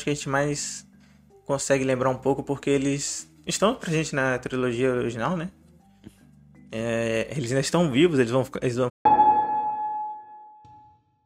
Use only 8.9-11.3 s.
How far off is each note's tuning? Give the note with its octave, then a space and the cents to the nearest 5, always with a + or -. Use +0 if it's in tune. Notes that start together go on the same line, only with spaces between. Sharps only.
G#5 +40